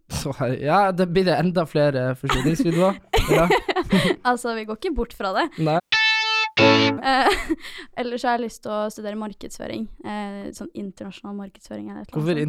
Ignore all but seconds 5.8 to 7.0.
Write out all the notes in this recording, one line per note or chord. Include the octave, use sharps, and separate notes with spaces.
A4
A2 C#4 A4 C#5 A5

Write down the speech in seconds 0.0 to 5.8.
Så ja, det blir det enda flere forsyningsvideoer. Ja. altså, vi går ikke bort fra det. Nei.